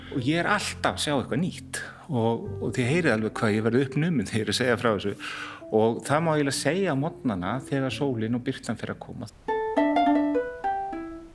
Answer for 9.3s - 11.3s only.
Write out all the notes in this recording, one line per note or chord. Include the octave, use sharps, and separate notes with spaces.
A4
D4 E5
F5
D4
E5
B4
G4
E4